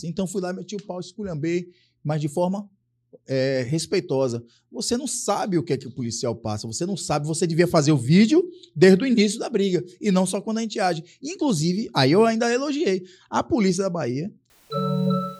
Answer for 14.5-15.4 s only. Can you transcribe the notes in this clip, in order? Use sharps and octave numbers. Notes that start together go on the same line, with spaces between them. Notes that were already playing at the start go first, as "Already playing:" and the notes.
D3 F#3 E6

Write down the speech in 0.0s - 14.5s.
Então fui lá, meti o pau, esculhambei, mas de forma é, respeitosa. Você não sabe o que é que o policial passa, você não sabe, você devia fazer o vídeo desde o início da briga, e não só quando a gente age. Inclusive, aí eu ainda elogiei, a polícia da Bahia